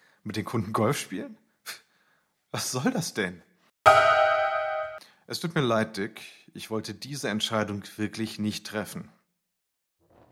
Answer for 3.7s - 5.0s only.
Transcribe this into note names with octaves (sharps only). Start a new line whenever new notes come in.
D#5 E5 F#5 G5 D#6 F6